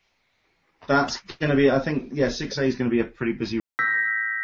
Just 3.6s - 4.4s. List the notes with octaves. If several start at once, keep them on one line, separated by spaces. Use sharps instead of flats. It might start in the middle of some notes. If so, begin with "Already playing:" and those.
E6 G6 A#6 B6